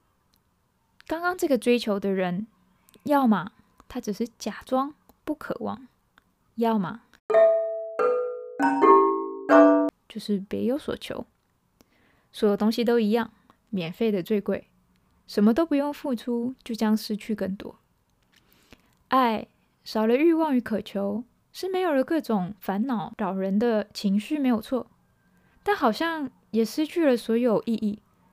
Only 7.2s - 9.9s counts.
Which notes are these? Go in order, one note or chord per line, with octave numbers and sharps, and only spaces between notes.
A4 E5
A4 B4
C#4 A#5
E4 G4 A4
D4 B4 C5 E5 A#5 D6